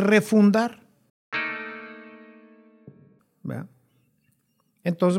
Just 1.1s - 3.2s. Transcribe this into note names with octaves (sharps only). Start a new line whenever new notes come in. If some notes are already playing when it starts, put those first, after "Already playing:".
A3 A#3 D#4 A4 D5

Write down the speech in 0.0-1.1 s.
refundar,